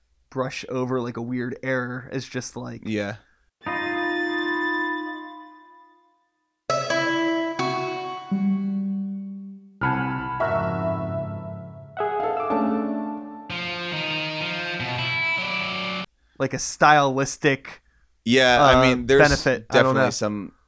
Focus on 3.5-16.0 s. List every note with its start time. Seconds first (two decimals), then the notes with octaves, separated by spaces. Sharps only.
3.67 D#4 F4 D#5 B5 A6
6.70 E5
6.90 E4
7.59 F#4
8.31 G3
9.81 C2 F#5 G#5 A5 B5 F6
10.40 F2 G#2 C#3 F#4 A#4 E5
11.97 G#4 E5 F#5
12.20 A4 F5
12.37 D6 E6
12.50 A3 C#4 D4 A5
13.50 F3
13.92 D#3 D#4
14.41 F3
14.80 B2
14.99 E4
15.38 F#3 D5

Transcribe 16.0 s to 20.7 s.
like a stylistic yeah. uh, I mean, there's benefit. I don't know. definitely some